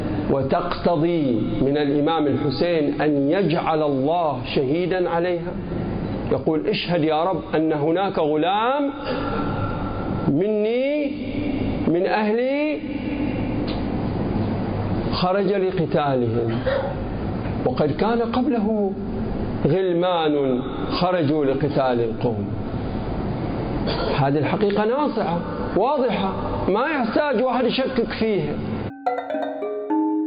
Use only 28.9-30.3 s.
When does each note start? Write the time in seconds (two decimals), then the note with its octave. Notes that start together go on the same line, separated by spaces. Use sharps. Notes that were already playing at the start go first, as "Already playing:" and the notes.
Already playing: C#4
29.06 B4 F#5
29.18 E5
29.30 C#4 D#5
29.42 E5
29.62 G#4
29.90 D#4